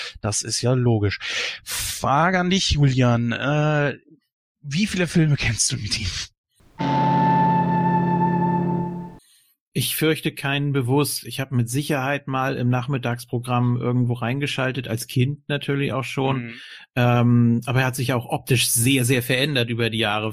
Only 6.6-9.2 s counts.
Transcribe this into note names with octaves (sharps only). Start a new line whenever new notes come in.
F2 C#3 A5